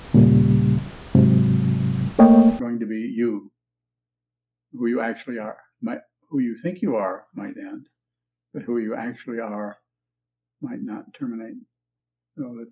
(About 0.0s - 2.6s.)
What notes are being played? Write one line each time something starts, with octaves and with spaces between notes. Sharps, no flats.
D#2 A#2 C#3 G3
G#2 C3 F#3
A3 A#3 C#5 D#5 G5